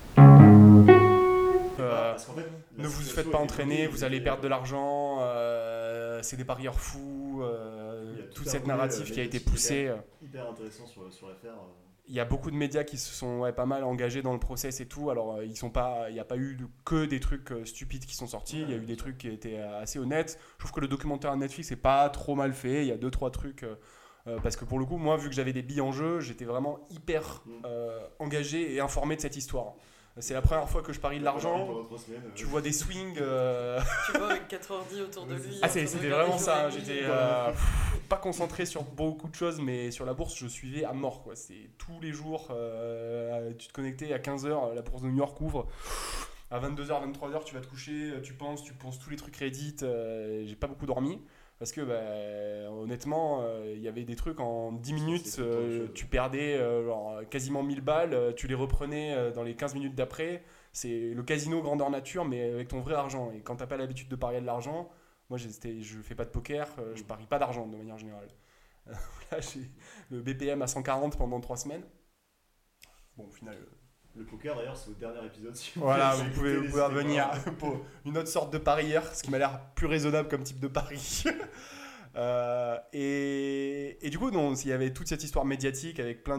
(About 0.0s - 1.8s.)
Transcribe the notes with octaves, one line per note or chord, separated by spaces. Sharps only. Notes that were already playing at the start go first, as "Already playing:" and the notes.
C#2
G#2
F#4